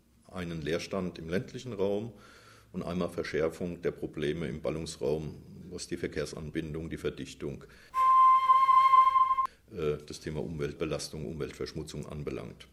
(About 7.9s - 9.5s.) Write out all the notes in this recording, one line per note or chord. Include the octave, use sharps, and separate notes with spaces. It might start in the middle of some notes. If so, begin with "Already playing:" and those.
C6